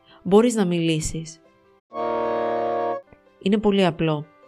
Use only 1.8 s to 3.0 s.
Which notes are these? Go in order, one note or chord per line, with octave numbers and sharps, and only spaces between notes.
A#2 A#3 D#4 C#5